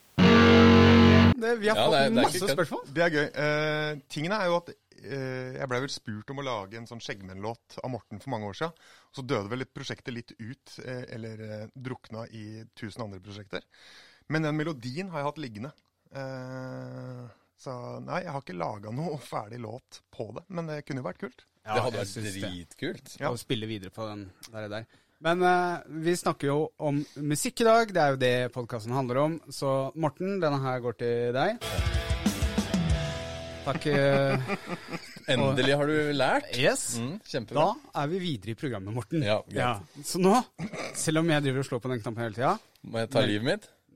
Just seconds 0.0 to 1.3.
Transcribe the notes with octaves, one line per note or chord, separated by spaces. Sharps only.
F#2 A#3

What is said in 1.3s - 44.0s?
Det, vi har Ja, fått det er- det er masse spørsmål. Det er gøy. Eh, tingene er jo at eh, Jeg blei vel spurt om å lage en sånn Skjeggmenn-låt av Morten for mange år siden. Så døde vel prosjektet litt ut, eh, eller eh, drukna i tusen andre prosjekter. Men den melodien har jeg hatt liggende. Eh, så nei, jeg har ikke laga noe ferdig låt på det, men det kunne jo vært kult. det hadde vært dritkult. Ja. Å spille videre på den der. der. Men eh, vi snakker jo om musikk i dag, det er jo det podkasten handler om. Så Morten, denne her går til deg. Takk. eh, Endelig har du lært. yes. Mm, kjempebra. Da er vi videre i programmet, Morten. Ja, greit. Så nå, selv om jeg driver og slår på den knappen hele tida Må jeg ta livet mitt?